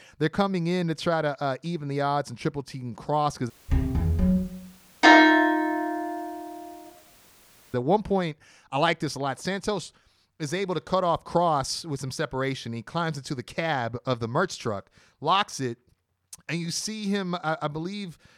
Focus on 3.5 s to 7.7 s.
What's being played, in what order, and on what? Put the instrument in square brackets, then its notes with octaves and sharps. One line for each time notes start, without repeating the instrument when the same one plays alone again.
[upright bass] C3
E2
F#3
[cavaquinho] D#4 F4 E5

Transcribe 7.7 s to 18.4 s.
at one point I like this a lot. Santos is able to cut off Kross with some separation. He climbs into the cab of the merch truck, locks it, and you see him. I, I believe